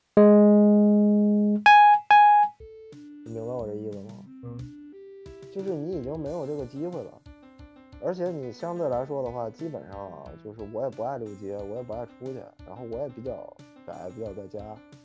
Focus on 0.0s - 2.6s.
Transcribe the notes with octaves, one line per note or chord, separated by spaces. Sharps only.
G#3
G#5
G#5